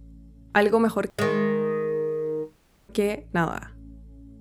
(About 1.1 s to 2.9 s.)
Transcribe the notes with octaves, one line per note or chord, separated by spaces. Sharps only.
D#3 G#3